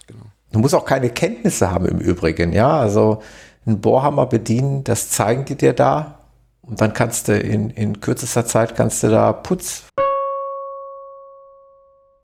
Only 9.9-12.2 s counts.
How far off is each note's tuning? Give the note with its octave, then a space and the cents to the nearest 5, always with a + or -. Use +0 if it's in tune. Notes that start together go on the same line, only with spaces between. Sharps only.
C#5 -25 C#6 +0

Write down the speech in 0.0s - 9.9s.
genau. Du musst auch keine Kenntnisse haben im Übrigen, ja. Also einen Bohrhammer bedienen, das zeigen die dir da. Und dann kannst du in, in kürzester Zeit kannst du da Putz